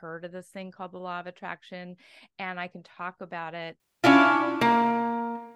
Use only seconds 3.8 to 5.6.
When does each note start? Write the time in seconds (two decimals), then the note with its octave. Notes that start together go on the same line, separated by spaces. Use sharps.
4.04 C#4 D4 E4 F4
4.61 A#3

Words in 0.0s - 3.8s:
heard of this thing called the law of attraction and I can talk about it.